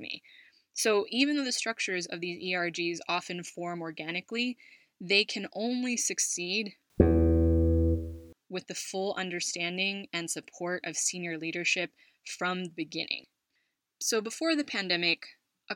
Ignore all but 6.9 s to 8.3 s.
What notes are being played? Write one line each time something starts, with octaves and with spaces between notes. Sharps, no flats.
E2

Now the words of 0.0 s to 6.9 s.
me. So, even though the structures of these ERGs often form organically, they can only succeed